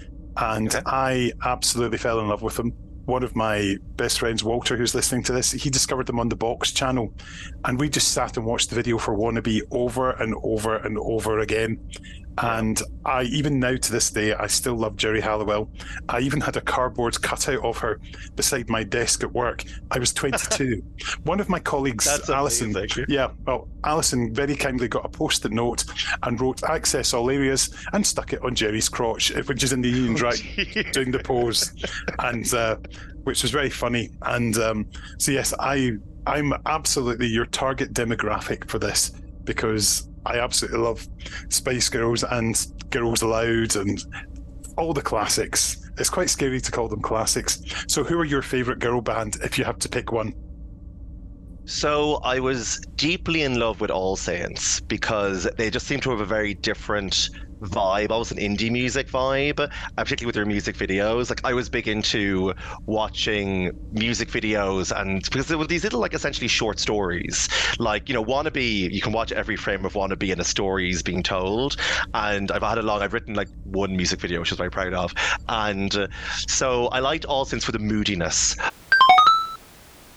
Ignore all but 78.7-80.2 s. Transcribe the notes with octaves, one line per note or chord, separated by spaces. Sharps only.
G6
C6
F#5
D#6
E6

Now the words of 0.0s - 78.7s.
and okay. I absolutely fell in love with them one of my best friends, Walter, who's listening to this, he discovered them on the Box channel. And we just sat and watched the video for Wannabe over and over and over again. And I, even now to this day, I still love Geri Halliwell. I even had a cardboard cutout of her beside my desk at work. I was 22. One of my colleagues, That's Alison, yeah, well, Alison very kindly got a post-it note and wrote "Access all areas" and stuck it on Geri's crotch, which is in the Union right, doing the pose, and uh, which was very funny. And um, so yes, I I'm absolutely your target demographic for this because I absolutely love Spice Girls and Girls Aloud and all the classics. It's quite scary to call them classics. So, who are your favourite girl band if you have to pick one? So I was deeply in love with All Saints because they just seem to have a very different vibe, almost an indie music vibe, particularly with their music videos. Like I was big into watching music videos and because there were these little like essentially short stories. Like, you know, Wannabe, you can watch every frame of Wannabe and the stories being told. And I've had a long I've written like one music video, which I was very proud of. And uh, so I liked All Saints for the moodiness,